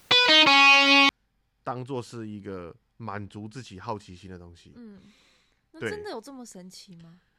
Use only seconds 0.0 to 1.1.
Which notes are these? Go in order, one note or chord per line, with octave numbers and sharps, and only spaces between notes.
B4
D#4
C#4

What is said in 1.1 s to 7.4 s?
当做是一个满足自己好奇心的东西。嗯，那真的有这么神奇吗？